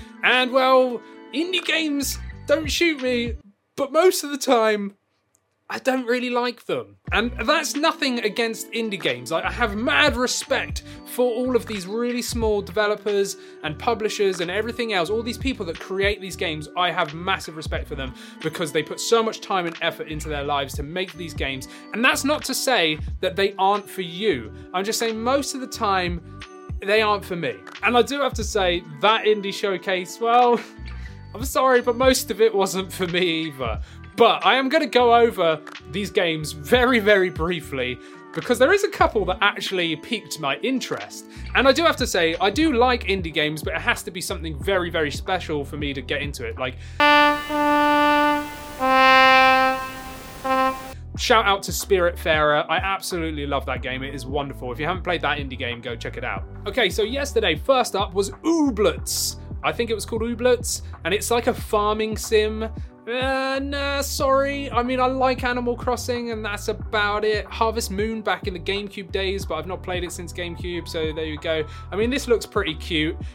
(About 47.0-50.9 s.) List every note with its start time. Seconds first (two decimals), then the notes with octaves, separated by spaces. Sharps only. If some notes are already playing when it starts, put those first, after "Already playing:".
Already playing: D4
47.51 D4
48.82 C4
50.45 C4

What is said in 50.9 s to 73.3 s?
shout out to Spirit Spiritfarer. I absolutely love that game. It is wonderful. If you haven't played that indie game, go check it out. Okay, so yesterday, first up was Ooblets. I think it was called Ooblets, and it's like a farming sim. Uh, nah, sorry. I mean, I like Animal Crossing, and that's about it. Harvest Moon back in the GameCube days, but I've not played it since GameCube, so there you go. I mean, this looks pretty cute.